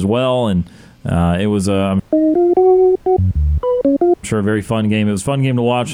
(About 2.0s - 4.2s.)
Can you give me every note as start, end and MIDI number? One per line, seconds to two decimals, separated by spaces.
2.13 2.34 63
2.35 2.53 65
2.57 2.95 66
3.06 3.16 66
3.18 3.31 42
3.35 3.57 38
3.63 3.81 71
3.85 3.96 61
4.01 4.13 65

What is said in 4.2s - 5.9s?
sure, a very fun game. It was a fun game to watch.